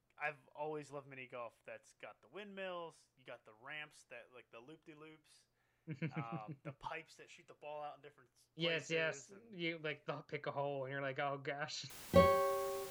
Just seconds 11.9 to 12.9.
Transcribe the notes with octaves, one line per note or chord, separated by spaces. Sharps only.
G4 C#5